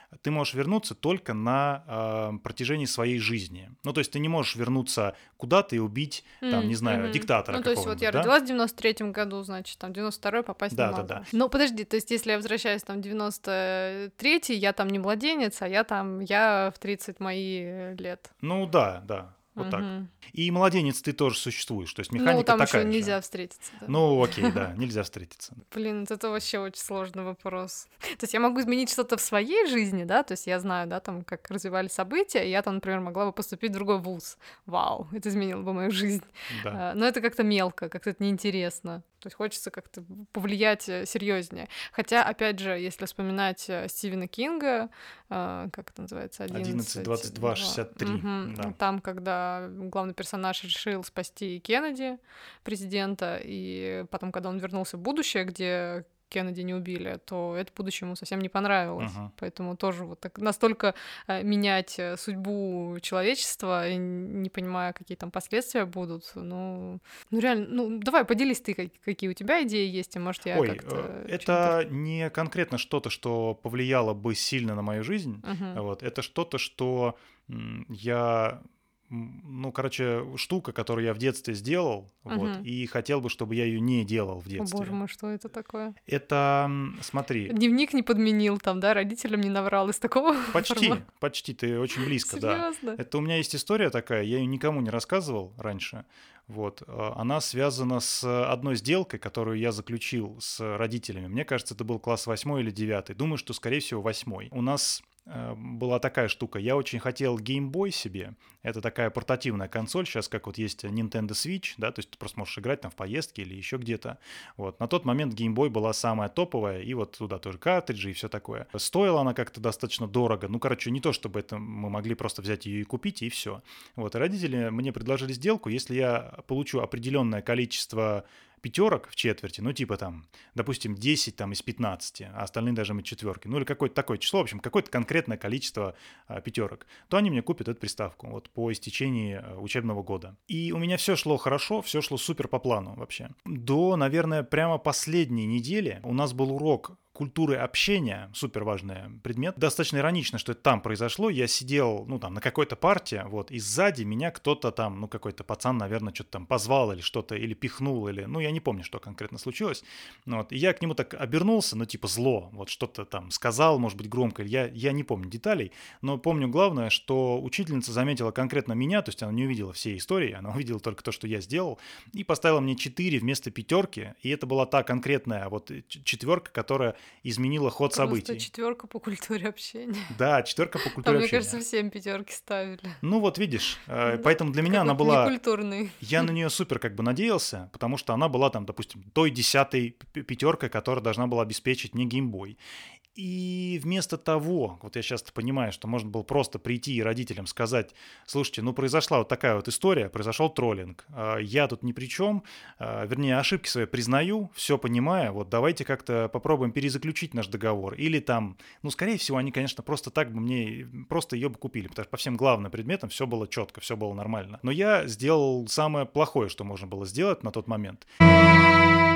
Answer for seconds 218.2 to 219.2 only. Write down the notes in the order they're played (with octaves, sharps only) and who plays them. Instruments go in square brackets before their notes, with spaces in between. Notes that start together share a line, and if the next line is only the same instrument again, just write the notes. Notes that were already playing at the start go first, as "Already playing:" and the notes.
Already playing: [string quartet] F#2 E3 E4